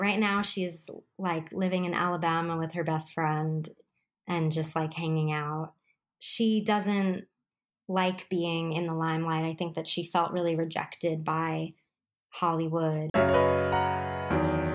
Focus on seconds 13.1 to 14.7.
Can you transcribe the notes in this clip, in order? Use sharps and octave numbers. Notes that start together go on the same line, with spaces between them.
F#2 C#3 F#3 C#5 E5
C#5
B4 D#5
F#5 A#5
E2 D#3 F#3